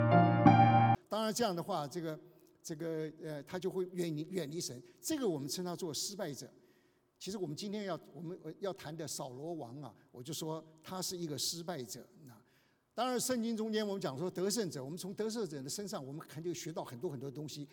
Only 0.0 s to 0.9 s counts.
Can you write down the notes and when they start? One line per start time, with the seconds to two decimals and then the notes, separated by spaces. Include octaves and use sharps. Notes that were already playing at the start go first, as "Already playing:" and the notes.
Already playing: A#2 D5
0.11 F3 F5
0.46 A#2 G5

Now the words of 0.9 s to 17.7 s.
当然这样的话，这个这个呃，他就会远离远离神。这个我们称他做失败者。其实我们今天要我们要谈的扫罗王啊，我就说他是一个失败者。那当然，圣经中间我们讲说得胜者，我们从得胜者的身上，我们肯定学到很多很多东西。